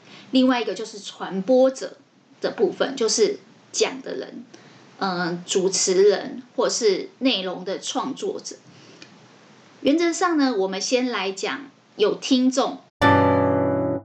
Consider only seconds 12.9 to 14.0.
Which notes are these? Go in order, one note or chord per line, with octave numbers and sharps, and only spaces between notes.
G2 B2 E3 C#4 D5 A5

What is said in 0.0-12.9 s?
另外一个就是传播者的部分，就是讲的人，嗯，主持人或是内容的创作者。原则上呢，我们先来讲有听众。